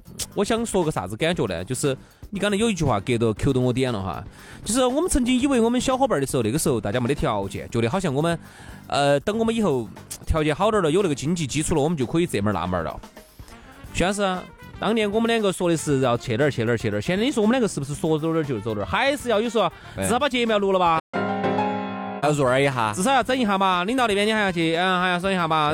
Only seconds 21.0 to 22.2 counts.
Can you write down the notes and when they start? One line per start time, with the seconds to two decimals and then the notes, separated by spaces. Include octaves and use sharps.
21.13 G#2 G3 C4 F5
21.29 G5
21.44 G#2 G3 C4 G5
21.58 G#5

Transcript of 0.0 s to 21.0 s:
我想说个啥子感觉呢？就是。你刚才有一句话给到扣到我点了哈，就是我们曾经以为我们小伙伴的时候，那个时候大家没得条件，觉得好像我们，呃，等我们以后条件好点了，有那个经济基础了，我们就可以这门那门了。徐老师。当年我们两个说的是要去哪儿去哪儿去哪儿，现在你说我们两个是不是说走哪儿就走哪儿？还是要有说至少把节目要录了吧？